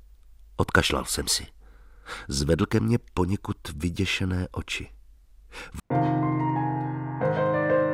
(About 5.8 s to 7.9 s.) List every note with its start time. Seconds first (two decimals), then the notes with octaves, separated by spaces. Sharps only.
5.90 F2 C3 D#3 F5
6.23 C6
6.39 A#5
6.56 G#5
7.21 G#2 D#3 C5
7.37 C5
7.53 D5
7.70 C5